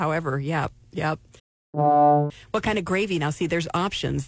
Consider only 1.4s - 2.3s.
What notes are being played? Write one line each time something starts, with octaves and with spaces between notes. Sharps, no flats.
D3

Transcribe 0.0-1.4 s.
However, yep, yep.